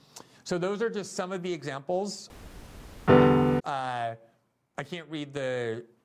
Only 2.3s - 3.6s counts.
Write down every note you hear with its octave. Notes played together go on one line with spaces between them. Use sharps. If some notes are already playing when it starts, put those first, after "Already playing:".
E2 D3 G3 B3